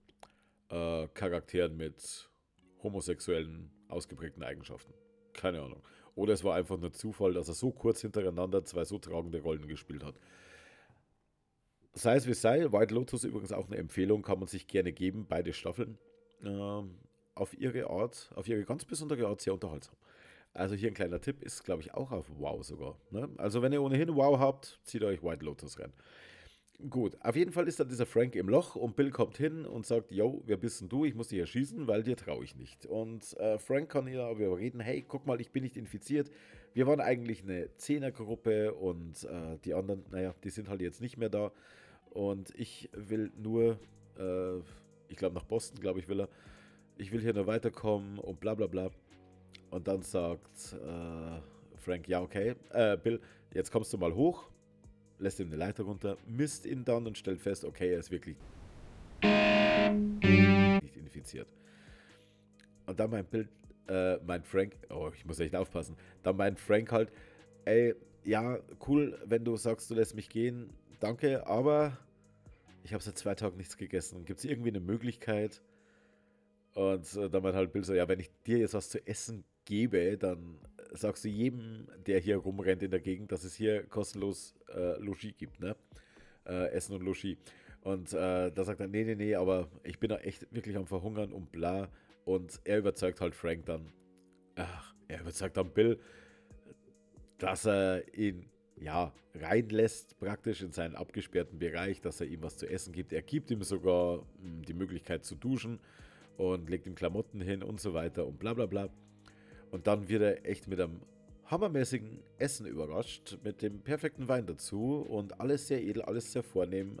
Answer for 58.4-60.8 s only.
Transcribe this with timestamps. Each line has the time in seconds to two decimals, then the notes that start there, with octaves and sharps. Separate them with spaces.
59.24 G#3 D#4 F4
59.77 G#3
60.24 G2 F#3 G3 D4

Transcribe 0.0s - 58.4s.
äh, Charakteren mit homosexuellen ausgeprägten Eigenschaften. Keine Ahnung. Oder es war einfach nur Zufall, dass er so kurz hintereinander zwei so tragende Rollen gespielt hat. Sei es wie sei, White Lotus übrigens auch eine Empfehlung, kann man sich gerne geben, beide Staffeln. Ähm, auf ihre Art, auf ihre ganz besondere Art sehr unterhaltsam. Also hier ein kleiner Tipp, ist glaube ich auch auf Wow sogar. Ne? Also wenn ihr ohnehin Wow habt, zieht euch White Lotus rein. Gut, auf jeden Fall ist da dieser Frank im Loch und Bill kommt hin und sagt, yo, wer bist denn du? Ich muss dich erschießen, weil dir traue ich nicht. Und äh, Frank kann ihn aber überreden, hey, guck mal, ich bin nicht infiziert. Wir waren eigentlich eine Zehnergruppe und äh, die anderen, naja, die sind halt jetzt nicht mehr da. Und ich will nur, äh, ich glaube nach Boston, glaube ich, will er. Ich will hier nur weiterkommen und bla bla bla. Und dann sagt äh, Frank, ja, okay, äh, Bill, jetzt kommst du mal hoch lässt ihm eine Leiter runter, misst ihn dann und stellt fest, okay, er ist wirklich